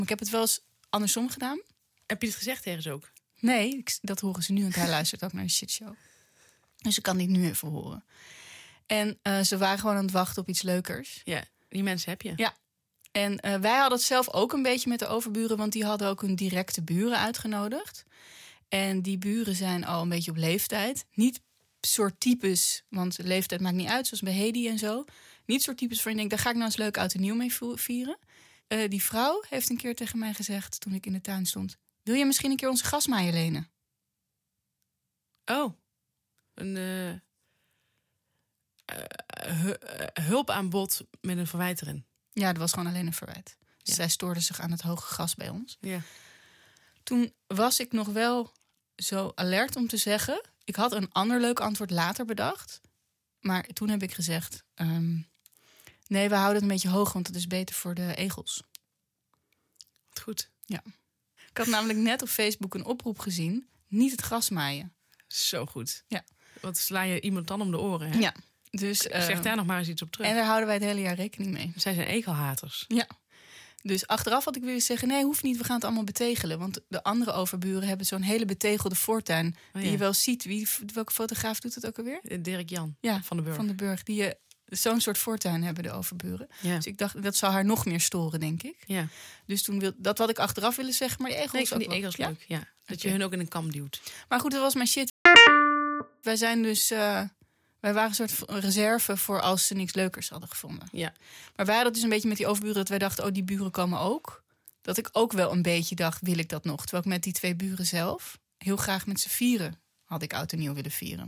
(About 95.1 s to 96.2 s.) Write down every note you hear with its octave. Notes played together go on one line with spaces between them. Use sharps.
F4
A#4
D4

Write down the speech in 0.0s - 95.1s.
Ik heb het wel eens andersom gedaan. Heb je het gezegd tegen ze ook? Nee, ik- dat horen ze nu, want hij luistert ook naar de shitshow. Dus ik kan dit nu even horen. En eh, ze waren gewoon aan het wachten op iets leukers. Ja. Die mensen heb je. Ja. En eh, wij hadden het zelf ook een beetje met de overburen, want die hadden ook hun directe buren uitgenodigd. En die buren zijn al een beetje op leeftijd. Niet soort types, want leeftijd maakt niet uit, zoals bij Hedy en zo. Niet soort types van je denkt, daar ga ik nou eens leuk en nieuw mee vieren. Eh, die vrouw heeft een keer tegen mij gezegd, toen ik in de tuin stond... Wil je misschien een keer onze gasmaaier lenen? Oh. Een eh, hu- hulpaanbod met een verwijt erin. Ja, dat was gewoon alleen een verwijt. Dus Ja. zij stoorde zich aan het hoge gas bij ons. Ja. Toen was ik nog wel zo alert om te zeggen... ik had een ander leuk antwoord later bedacht. Maar toen heb ik gezegd... ehm, nee, we houden het een beetje hoog, want het is beter voor de egels. Goed. Ik had namelijk net op Facebook een oproep gezien. Niet het gras maaien. Zo goed. Ja. Wat sla je iemand dan om de oren, hè? Ja, dus... Zeg eh, daar nog maar eens iets op terug. En daar houden wij het hele jaar rekening mee. Zij zijn egelhaters. Ja. Dus achteraf had ik willen zeggen: nee, hoeft niet, we gaan het allemaal betegelen. Want de andere overburen hebben zo'n hele betegelde voortuin. Oh, Die je wel ziet. Wie, welke fotograaf doet het ook alweer? Eh, Dirk Jan Ja, van de Burg. Van de Burg. Die je zo'n soort voortuin hebben, de overburen. Ja. Dus ik dacht, dat zou haar nog meer storen, denk ik. ja. Dus toen wil, dat had ik achteraf willen zeggen, maar die egels Nee, ik vind ook die wel. egels leuk. Ja. Dat je hun ook in een kam duwt. Maar goed, dat was mijn shit.